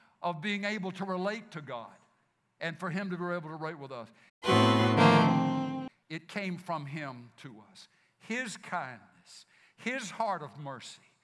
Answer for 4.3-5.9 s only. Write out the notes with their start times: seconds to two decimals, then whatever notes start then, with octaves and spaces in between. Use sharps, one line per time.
4.44 A2 B3 C4 F#4 B4 C6
4.96 D3 D#3 F3 A3 A#3 C5
5.24 C4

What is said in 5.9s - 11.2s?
it came from Him to us. His kindness, His heart of mercy,